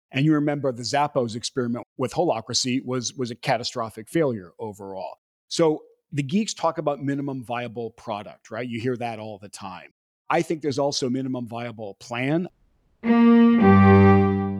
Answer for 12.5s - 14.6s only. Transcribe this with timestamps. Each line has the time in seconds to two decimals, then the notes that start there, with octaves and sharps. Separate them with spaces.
13.03 A#3
13.59 G2 G4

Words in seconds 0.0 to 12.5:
And you remember the Zappos experiment with holacracy was, was a catastrophic failure overall. So the geeks talk about minimum viable product, right? You hear that all the time. I think there's also minimum viable plan.